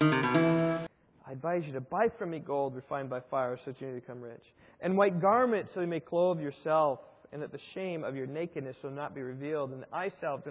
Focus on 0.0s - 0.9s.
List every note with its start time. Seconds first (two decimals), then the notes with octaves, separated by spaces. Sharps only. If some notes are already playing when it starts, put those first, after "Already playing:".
0.01 D#3
0.12 C3
0.23 B2
0.34 E3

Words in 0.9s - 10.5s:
I advise you to buy from me gold refined by fire so that you may become rich, and white garments so you may clothe yourself, and that the shame of your nakedness will not be revealed, and eye salve to